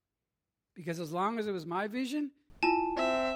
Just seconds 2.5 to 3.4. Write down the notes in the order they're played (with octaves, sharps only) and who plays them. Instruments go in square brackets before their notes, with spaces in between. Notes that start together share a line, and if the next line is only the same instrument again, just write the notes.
[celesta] E4 F4 [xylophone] G#5 A5 E7
[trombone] C4 [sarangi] E5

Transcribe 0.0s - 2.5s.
Because as long as it was my vision,